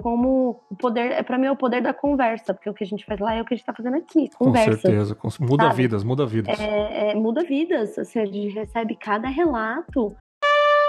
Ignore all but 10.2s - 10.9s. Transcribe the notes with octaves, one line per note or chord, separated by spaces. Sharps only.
D5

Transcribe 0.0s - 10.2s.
como o poder, é para mim é o poder da conversa, porque o que a gente faz lá é o que a gente tá fazendo aqui, conversa. Com certeza, com, muda sabe? vidas, muda vidas. É, é, muda vidas, assim, a gente recebe cada relato